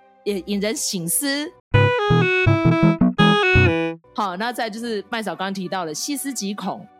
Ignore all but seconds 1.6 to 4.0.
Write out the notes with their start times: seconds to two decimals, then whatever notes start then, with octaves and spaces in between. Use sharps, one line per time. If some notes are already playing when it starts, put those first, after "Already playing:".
1.74 G#2 C#3 B4
1.99 G#4
2.10 B2 E3
2.22 F#4
2.46 G#2 C#3 E4
2.65 B2 E3
2.71 E4
2.83 E3 G#3
3.01 F#3 B3
3.19 E3 G#3 G#4
3.43 F#4
3.55 F#2 B2
3.67 E3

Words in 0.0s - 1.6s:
也引人省思。